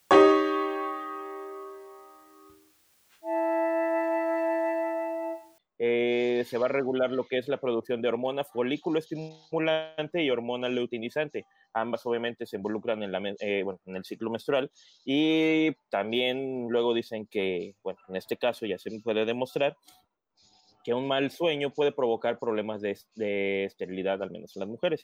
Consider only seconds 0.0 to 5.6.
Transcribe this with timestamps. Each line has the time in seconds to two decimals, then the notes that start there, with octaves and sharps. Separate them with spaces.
0.11 D#4 G4 C#5
3.23 E4 E5 A5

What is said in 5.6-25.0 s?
eh, se va a regular lo que es la producción de hormona folículo estimulante y hormona leutinizante. Ambas obviamente se involucran en, la, eh, el ciclo menstrual y también luego dicen que, bueno, en este caso ya se puede demostrar que un mal sueño puede provocar problemas de, de esterilidad, al menos en las mujeres,